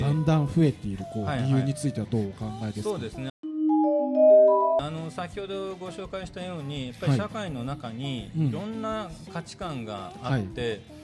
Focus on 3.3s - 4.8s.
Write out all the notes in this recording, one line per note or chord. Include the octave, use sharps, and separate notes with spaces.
D#4
G#5
D5
C4
D#5
G4
B5
E5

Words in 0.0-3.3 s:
だんだん増えているこう、はいはい。理由についてはどうお考えですか？そうですね。